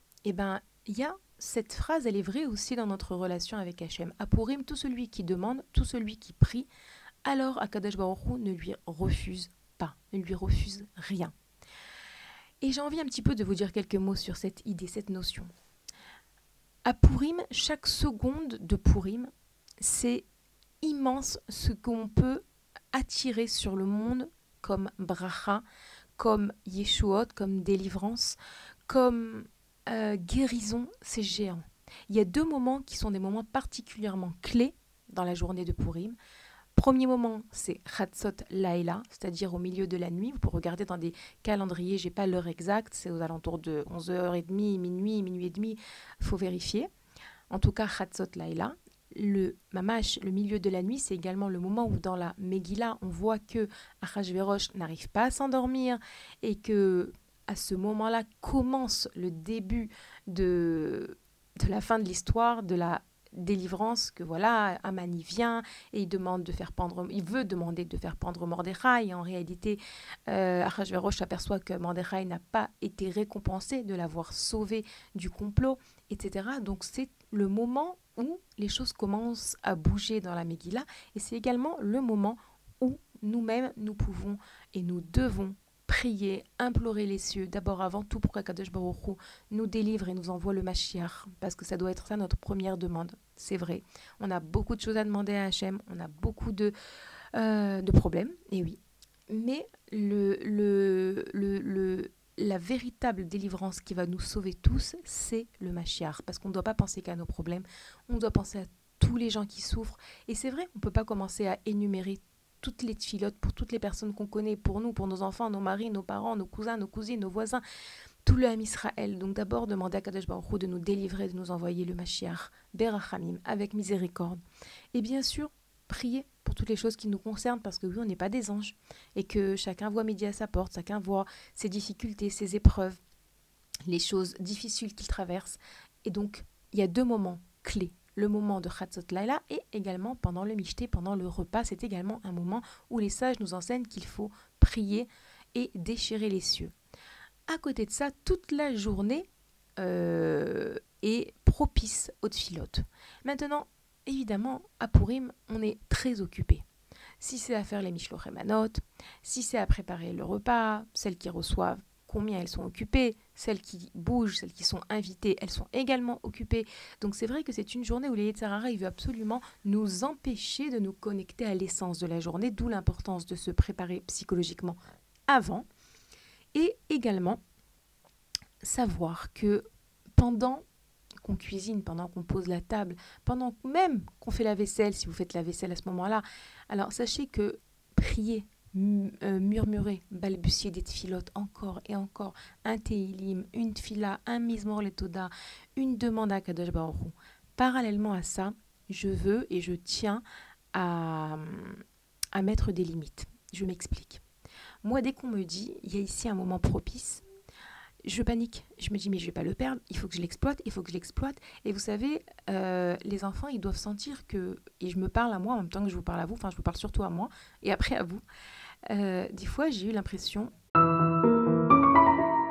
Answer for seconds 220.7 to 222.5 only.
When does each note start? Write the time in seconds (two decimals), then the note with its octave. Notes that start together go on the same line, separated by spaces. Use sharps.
220.75 E3 E6
220.99 E3
221.23 A#3
221.46 E3
221.70 C#4 D6
221.83 C#6
221.94 E4 B5
222.06 A#5
222.18 E4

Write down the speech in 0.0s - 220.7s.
eh ben, il y a cette phrase, elle est vraie aussi dans notre relation avec Hachem. À Purim, tout celui qui demande, tout celui qui prie, alors Akadash Baruch ne lui refuse pas, ne lui refuse rien. Et j'ai envie un petit peu de vous dire quelques mots sur cette idée, cette notion. À Purim, chaque seconde de Purim, c'est immense ce qu'on peut attirer sur le monde comme bracha, comme yeshuot, comme délivrance, comme euh, guérison, c'est géant. Il y a deux moments qui sont des moments particulièrement clés dans la journée de Purim. Premier moment, c'est Chatzot Laila, c'est-à-dire au milieu de la nuit. Vous pouvez regarder dans des calendriers, j'ai pas l'heure exacte, c'est aux alentours de 11h30, minuit, minuit et demi, faut vérifier. En tout cas, Chatzot Laila. Le mamash, le milieu de la nuit, c'est également le moment où dans la Megillah, on voit que Achashverosh n'arrive pas à s'endormir et que à ce moment-là commence le début de, de la fin de l'histoire, de la délivrance que voilà, Amani vient et il demande de faire pendre, il veut demander de faire pendre Mordechai. Et en réalité, euh, Achashverosh s'aperçoit que Mordechai n'a pas été récompensé de l'avoir sauvé du complot, etc. Donc c'est le moment où les choses commencent à bouger dans la Megillah et c'est également le moment où nous-mêmes nous pouvons et nous devons prier, implorer les cieux, d'abord avant tout pour qu'Akadosh Baruch nous délivre et nous envoie le Mashiach, parce que ça doit être ça notre première demande. C'est vrai. On a beaucoup de choses à demander à Hachem, on a beaucoup de, euh, de problèmes, et oui. Mais le, le, le, la véritable délivrance qui va nous sauver tous, c'est le Mashiach, parce qu'on ne doit pas penser qu'à nos problèmes, on doit penser à tous les gens qui souffrent. Et c'est vrai, on ne peut pas commencer à énumérer toutes les filotes, pour toutes les personnes qu'on connaît, pour nous, pour nos enfants, nos maris, nos parents, nos cousins, nos cousines, nos voisins, tout le Ham Israël. Donc d'abord, demander à Kadesh Baruch de nous délivrer, de nous envoyer le Mashiach, Berachamim, avec miséricorde. Et bien sûr, prier pour toutes les choses qui nous concernent, parce que oui, on n'est pas des anges, et que chacun voit midi à sa porte, chacun voit ses difficultés, ses épreuves, les choses difficiles qu'il traverse. Et donc, il y a deux moments clés le moment de Chatzot Laila et également pendant le Mishté, pendant le repas. C'est également un moment où les sages nous enseignent qu'il faut prier et déchirer les cieux. À côté de ça, toute la journée euh, est propice aux tfilotes. Maintenant, évidemment, à Purim, on est très occupé. Si c'est à faire les Mishlochemanot, si c'est à préparer le repas, celles qui reçoivent combien elles sont occupées. Celles qui bougent, celles qui sont invitées, elles sont également occupées. Donc c'est vrai que c'est une journée où les il veut absolument nous empêcher de nous connecter à l'essence de la journée, d'où l'importance de se préparer psychologiquement avant. Et également savoir que pendant qu'on cuisine, pendant qu'on pose la table, pendant même qu'on fait la vaisselle, si vous faites la vaisselle à ce moment-là, alors sachez que prier, murmurer, balbutier des tfilotes encore et encore, un teilim, une tfila, un mismor letoda, une demande à Kadosh Parallèlement à ça, je veux et je tiens à, à mettre des limites. Je m'explique. Moi, dès qu'on me dit, il y a ici un moment propice, je panique. Je me dis, mais je vais pas le perdre, il faut que je l'exploite, il faut que je l'exploite. Et vous savez, euh, les enfants, ils doivent sentir que, et je me parle à moi en même temps que je vous parle à vous, enfin, je vous parle surtout à moi, et après à vous, euh, des fois, j'ai eu l'impression